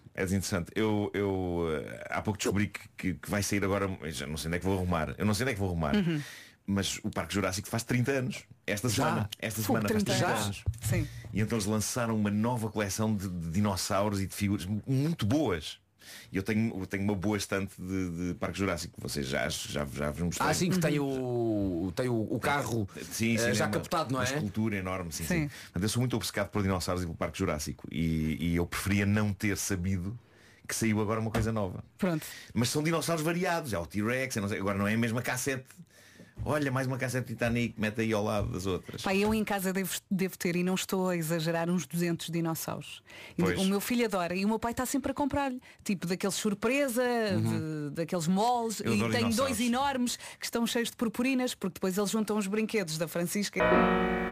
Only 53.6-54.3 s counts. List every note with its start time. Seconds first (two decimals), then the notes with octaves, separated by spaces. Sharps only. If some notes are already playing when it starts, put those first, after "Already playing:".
Already playing: A#1 B4 D#5
53.71 F#3 A#3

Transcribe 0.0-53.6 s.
É desinteressante. Eu, eu eh, há pouco descobri que, que- que vai sair agora. Já não sei onde é que vou arrumar. Eu não sei onde é que vou arrumar. Uhum. Mas o Parque Jurássico faz 30 anos. Esta Já? semana. Esta semana faz 30 30 anos. Sim. E então eles lançaram uma nova coleção de, de dinossauros e de figuras mu- muito boas. E eu tenho, eu tenho uma boa estante de, de Parque Jurássico. Vocês já, já, já vos mostrei. Ah, sim, que tem o, tem o, o carro Sim, eh, sim, já é uma- captado, não uma é? escultura enorme, sim, Sim. sim. Eu sou muito obcecado por dinossauros e pelo Parque Jurássico. E, e eu preferia não ter sabido que saiu agora uma coisa nova. Pronto. Mas são dinossauros variados. Há o T-Rex, agora não é a mesma cassete. Olha, mais uma cassete Titanic, mete aí ao lado das outras. Pai, eu em casa devo, devo ter, e não estou a exagerar, uns 200 dinossauros. E Pois. O meu filho adora e o meu pai está sempre a comprar-lhe. Tipo daqueles surpresa, de- daqueles moles. Eu E dinossauros. dois enormes que estão cheios de purpurinas, porque depois eles juntam os brinquedos da Francisca